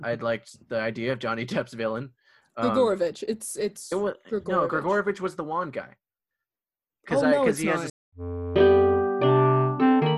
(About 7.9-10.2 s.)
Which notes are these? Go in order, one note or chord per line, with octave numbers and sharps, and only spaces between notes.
F2
G3 B3 G4
C3 D4 D5
C4 A4
D#3 A#3 B5